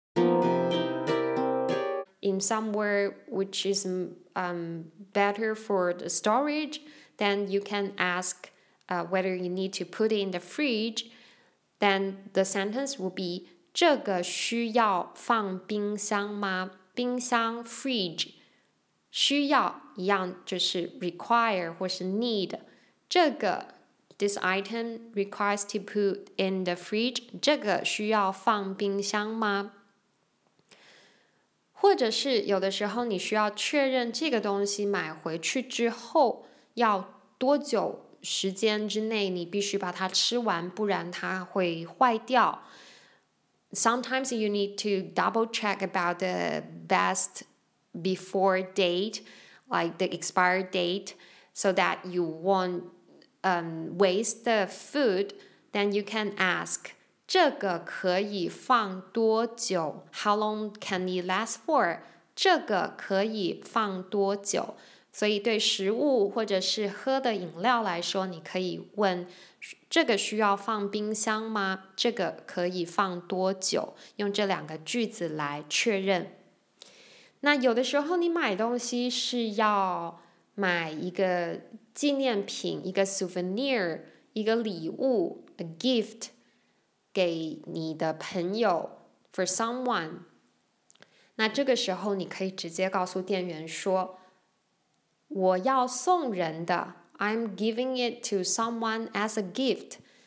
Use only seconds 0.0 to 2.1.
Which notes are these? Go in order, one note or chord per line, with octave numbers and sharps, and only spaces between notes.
F3 A#3 B3 D#4
C3 F3 B4
D#4 E4 G5
E4 G4 A#4 D5
C4
G4 G#4 C#5 D5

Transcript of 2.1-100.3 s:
in somewhere which is um better for the storage, then you can ask uh, whether you need to put it in the fridge, then the sentence will be 这个需要放冰箱吗？冰箱 fridge 需要一样就是 require 或是 need。这个 this item requires to put in the fridge。这个需要放冰箱吗？或者是有的时候你需要确认这个东西买回去之后要多久时间之内你必须把它吃完，不然它会坏掉。Sometimes you need to double check about the best before date, like the expired date, so that you won't um, waste the food. Then you can ask. 这个可以放多久？How long can it last for？这个可以放多久？所以，对食物或者是喝的饮料来说，你可以问：这个需要放冰箱吗？这个可以放多久？用这两个句子来确认。那有的时候，你买东西是要买一个 纪念品，一个 souvenir，一个礼物，a gift，给你的朋友，for someone。那这个时候，你可以直接告诉店员说。我要送人的 ，I'm giving it to someone as a gift。